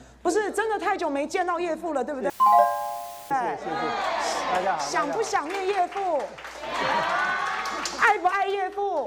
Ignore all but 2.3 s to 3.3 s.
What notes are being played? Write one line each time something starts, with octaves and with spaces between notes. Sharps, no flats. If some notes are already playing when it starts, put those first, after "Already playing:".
C6
G#5
F5
D5